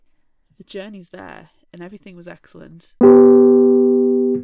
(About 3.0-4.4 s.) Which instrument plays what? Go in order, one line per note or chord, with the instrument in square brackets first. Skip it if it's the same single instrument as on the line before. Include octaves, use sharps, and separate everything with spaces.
[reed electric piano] B3 G4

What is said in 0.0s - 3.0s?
the journey's there and everything was excellent